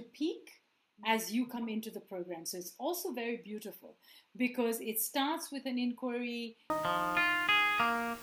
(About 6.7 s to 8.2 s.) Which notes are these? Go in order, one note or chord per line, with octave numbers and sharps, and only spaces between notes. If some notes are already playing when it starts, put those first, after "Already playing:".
Already playing: D#4
F3
F4
G#4
A#3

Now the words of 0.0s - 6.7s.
peak as you come into the program. So it's also very beautiful because it starts with an inquiry,